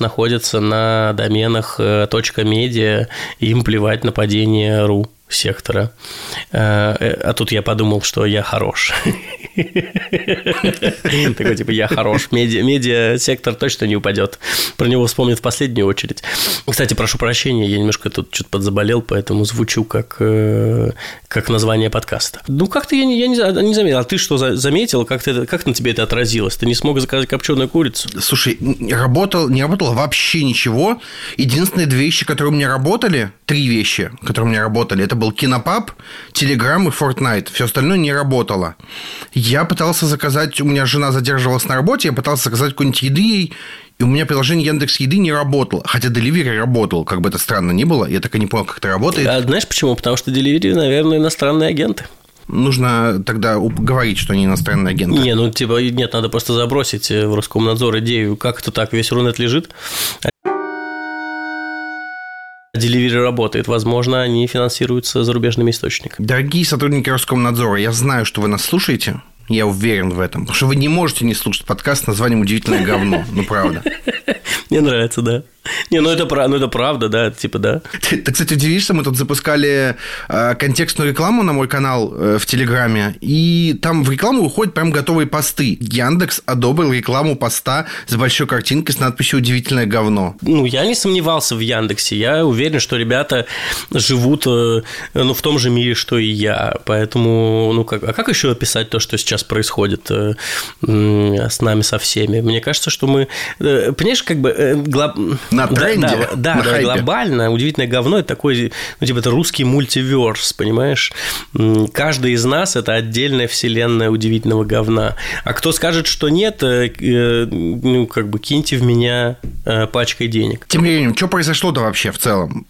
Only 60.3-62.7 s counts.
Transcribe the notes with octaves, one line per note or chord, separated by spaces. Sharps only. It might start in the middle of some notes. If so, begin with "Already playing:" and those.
D#4 F#4 G4 F#5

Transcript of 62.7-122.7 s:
Delivery работает. Возможно, они финансируются зарубежными источниками. Дорогие сотрудники Роскомнадзора, я знаю, что вы нас слушаете. Я уверен в этом. Потому что вы не можете не слушать подкаст с названием «Удивительное говно». Ну, правда. Мне нравится, да. Не, ну это, ну это правда, да, типа, да. Ты, ты, кстати, удивишься, мы тут запускали э, контекстную рекламу на мой канал э, в Телеграме, и там в рекламу уходят прям готовые посты. Яндекс одобрил рекламу поста с большой картинкой с надписью «Удивительное говно». Ну, я не сомневался в Яндексе. Я уверен, что ребята живут э, ну, в том же мире, что и я. Поэтому, ну, как, а как еще описать то, что сейчас сейчас происходит э, с нами со всеми. Мне кажется, что мы, э, понимаешь, как бы глоб... на тренде, да, да, на да глобально удивительное говно это такой, ну типа это русский мультиверс, понимаешь? Каждый из нас это отдельная вселенная удивительного говна. А кто скажет, что нет, ну как бы киньте в меня пачкой денег. Тем временем, что произошло-то вообще в целом?